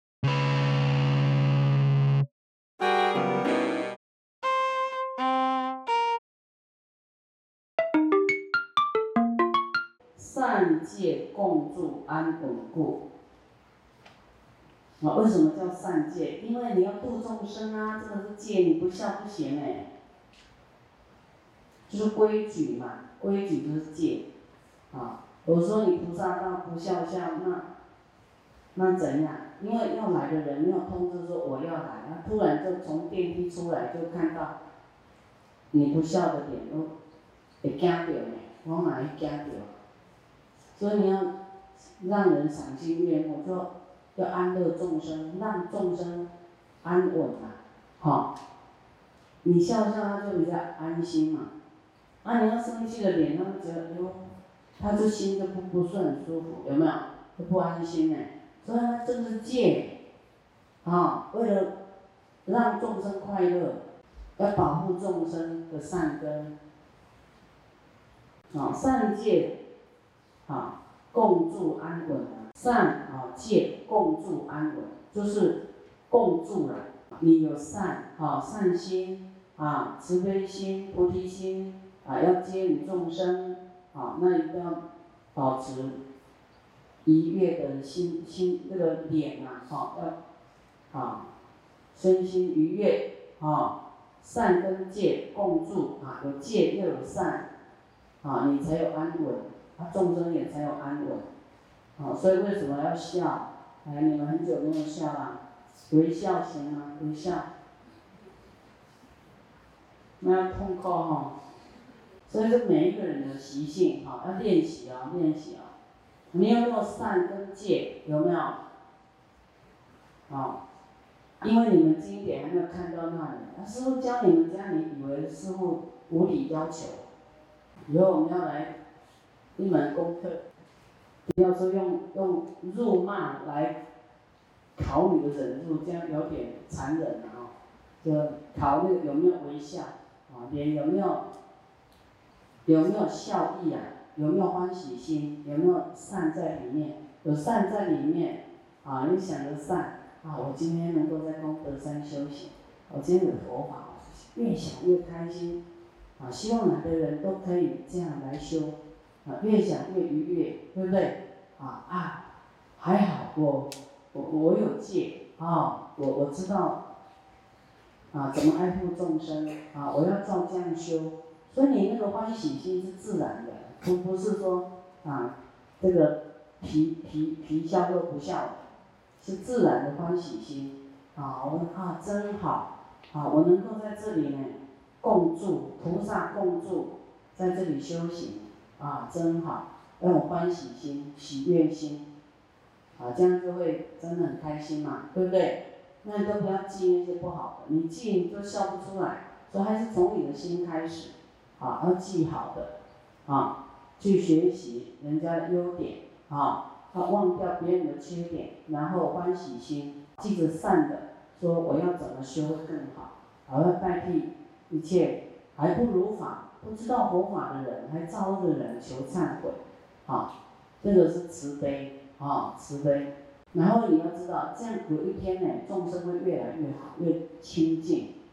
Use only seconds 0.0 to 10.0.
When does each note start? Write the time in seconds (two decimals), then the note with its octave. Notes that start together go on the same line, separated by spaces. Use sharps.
0.24 C#3 B4
2.81 G3 F#4 G#4 A#4 G5
3.15 C#3 F#3 B3 F4
3.45 B2 C#4 D#4 E4
4.43 C5
5.18 C4
5.87 A#4
7.79 E5
7.94 D#4
8.12 G4
8.29 C#7
8.54 F6
8.77 D6
8.95 A4
9.16 A#3
9.39 F4
9.54 C#6
9.75 F6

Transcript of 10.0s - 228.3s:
善戒共住安稳故。啊，为什么叫善戒？因为你要度众生啊，这个是戒，你不孝不行哎。就是规矩嘛，规矩就是戒。啊，我说你菩萨道不孝孝，那那怎样？因为要来的人没有通知说我要来，那突然就从电梯出来就看到你不笑的脸，都会惊到呢，我哪会惊到。所以你要让人赏心悦目，就。要安乐众生，让众生安稳啊！好，你笑笑，他就比较安心嘛。啊，你要生气的脸，他们觉得哟，他这心就不不是很舒服，有没有？就不安心呢。所以呢，这是戒啊，为了让众生快乐，要保护众生的善根啊，善戒啊，共住安稳啊。善啊戒共住安稳，就是共住了，你有善，啊，善心，啊，慈悲心、菩提心，啊，要接引众生，啊，那一定要保持愉悦的心心那个脸啊，好要，啊，身心愉悦，啊，善跟戒共住，啊，有戒又有善，啊，你才有安稳，啊，众生也才有安稳，啊，所以为什么要笑？哎，你们很久没有笑了。微笑行吗？微笑，那要痛苦哈。所以说每一个人的习性哈，要练习啊，练习啊。你有没有善跟戒？有没有？啊，因为你们经典还没有看到那里，师傅教你们这样，你以为师傅无理要求？以后我们要来一门功课，不要说用用辱骂来。考你的忍住，这样有点残忍了哦。就考那个有没有微笑啊，脸有没有有没有笑意啊，有没有欢喜心，有没有善在里面？有善在里面啊，你想着善啊，我今天能够在功德山修行，我今天有佛法，越想越开心啊。希望哪个人都可以这样来修啊，越想越愉悦，对不对？啊啊，还好我。我我有戒啊，我我知道啊，怎么爱护众生啊，我要照这样修，所以你那个欢喜心是自然的，不不是说啊，这个皮皮皮笑肉不笑，是自然的欢喜心啊，我啊真好啊，我能够在这里呢共住，菩萨共住，在这里修行啊真好，要有欢喜心、喜悦心。啊，这样就会真的很开心嘛，对不对？那你都不要记那些不好的，你记你就笑不出来，所以还是从你的心开始，啊，要记好的，啊，去学习人家的优点，啊，他忘掉别人的缺点，然后欢喜心，记着善的，说我要怎么修更好，我要代替一切还不如法、不知道佛法的人，还造恶的人求忏悔，啊，这个是慈悲。啊，慈悲，然后你要知道，这样有一天呢，众生会越来越好，越清净，